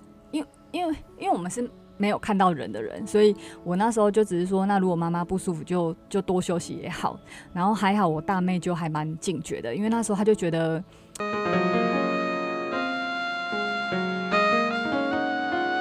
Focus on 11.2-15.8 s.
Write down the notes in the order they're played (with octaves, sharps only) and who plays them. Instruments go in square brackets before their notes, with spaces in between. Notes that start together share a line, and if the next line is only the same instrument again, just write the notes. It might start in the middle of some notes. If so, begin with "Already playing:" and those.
Already playing: [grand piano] G#3 [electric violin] D#5
[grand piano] G#3
F3
F#3
A#3
C#4
[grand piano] C4 [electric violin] F5
[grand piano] G#3
F#3
[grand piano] G#3 [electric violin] D#5
[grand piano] A#3
[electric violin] F5
[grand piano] D#4
C#4
[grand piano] D#4 [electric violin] F#5
[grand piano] F4